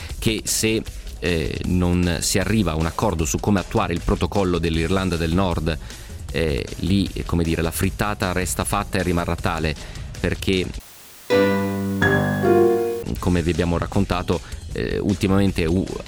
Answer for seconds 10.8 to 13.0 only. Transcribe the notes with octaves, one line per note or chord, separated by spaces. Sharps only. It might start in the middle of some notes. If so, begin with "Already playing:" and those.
G2 D4 B4
G1 G#6
A#3 F4 F#4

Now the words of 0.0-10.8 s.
che se eh, non si arriva a un accordo su come attuare il protocollo dell'Irlanda del Nord, eh, lì come dire, la frittata resta fatta e rimarrà tale perché